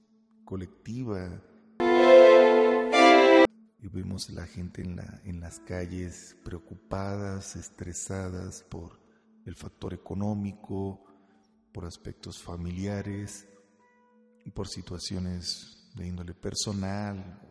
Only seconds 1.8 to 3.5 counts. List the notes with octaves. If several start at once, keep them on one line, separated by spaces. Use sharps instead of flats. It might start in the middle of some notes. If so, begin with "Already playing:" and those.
Already playing: B3 F4 A4
C5 E5
C4 E4 G4 D5 F5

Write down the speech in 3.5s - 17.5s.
y vemos la gente en, la, en las calles preocupadas, estresadas por el factor económico, por aspectos familiares, por situaciones de índole personal